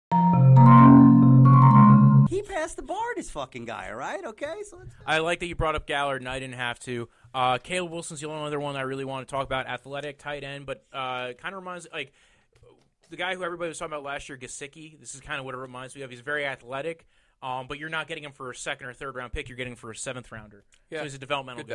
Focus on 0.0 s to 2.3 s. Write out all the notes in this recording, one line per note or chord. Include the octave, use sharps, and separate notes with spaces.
F3 A#5
C3
A#3 A#5
C6
C#4 A#5
F3
C3
C#3 C#6
C6
A#5
G#3 C6
C#3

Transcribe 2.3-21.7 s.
He passed the bar. This fucking guy. All right. Okay. So let's. I like that you brought up Gaillard, and I didn't have to. Uh, Caleb Wilson's the only other one I really want to talk about. Athletic, tight end, but uh, kind of reminds like the guy who everybody was talking about last year, Gesicki. This is kind of what it reminds me of. He's very athletic, um, but you're not getting him for a second or third round pick. You're getting him for a seventh rounder. Yeah, so he's a developmental Good guy.